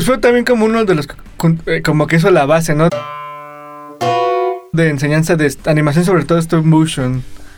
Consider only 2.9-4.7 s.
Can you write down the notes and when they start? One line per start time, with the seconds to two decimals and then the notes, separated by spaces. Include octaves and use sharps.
2.92 D3
4.01 F4 F#4 B4